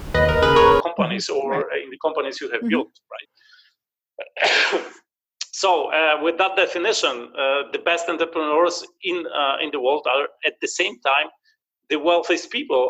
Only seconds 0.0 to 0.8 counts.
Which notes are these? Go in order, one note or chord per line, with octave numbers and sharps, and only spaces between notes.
D#2 B4 D#5
A#4
C#3 G#3 G#4 B4
A#4 C#5